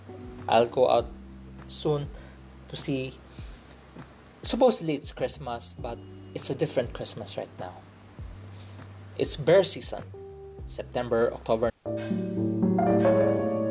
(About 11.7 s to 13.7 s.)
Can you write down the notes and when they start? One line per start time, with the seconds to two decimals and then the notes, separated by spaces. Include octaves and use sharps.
11.86 A2 D5
12.10 F#3
12.37 A2
12.62 F#3
12.78 F5
12.87 A2 D5
13.05 C#5
13.13 G#3
13.21 D5
13.38 A2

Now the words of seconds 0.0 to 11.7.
I'll go out soon to see. Supposedly it's Christmas, but it's a different Christmas right now. It's bear season September, October,